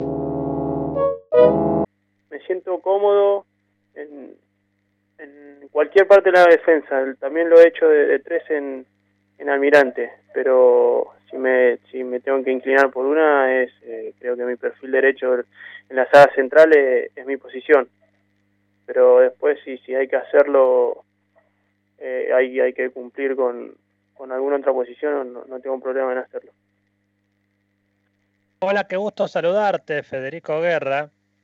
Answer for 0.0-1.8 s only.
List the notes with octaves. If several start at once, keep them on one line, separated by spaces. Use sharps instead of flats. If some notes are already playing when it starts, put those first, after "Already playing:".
Already playing: D#2 C#3 E3
A#4 C#5
D#2 C#3 E3 G#3 B4 D#5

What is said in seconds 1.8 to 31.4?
me siento cómodo en, en cualquier parte de la defensa. También lo he hecho de, tres en, en Almirante, pero si me, si me tengo que inclinar por una, es eh, creo que mi perfil derecho en la sala central es, mi posición. Pero después, si, si hay que hacerlo, eh, hay, hay que cumplir con, con alguna otra posición, no, no tengo problema en hacerlo. Hola, qué gusto saludarte, Federico Guerra